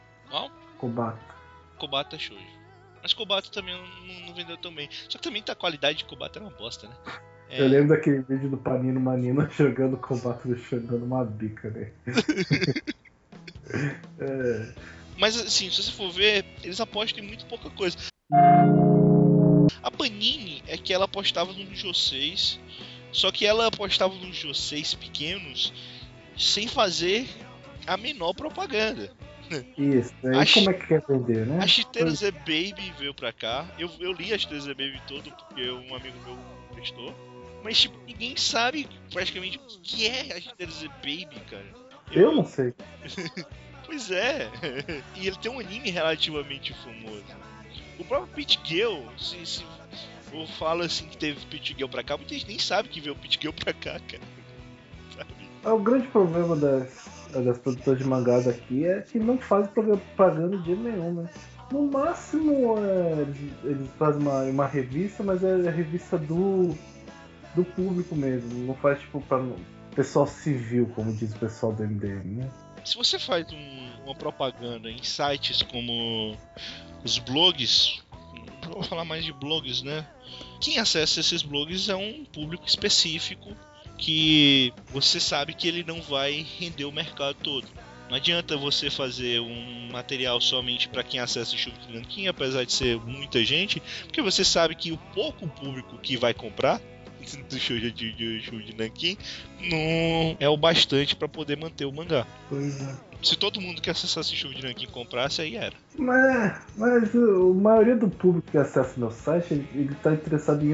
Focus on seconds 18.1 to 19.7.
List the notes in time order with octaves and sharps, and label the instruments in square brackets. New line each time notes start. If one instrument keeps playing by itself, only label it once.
[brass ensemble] D3 F3 G#3 F5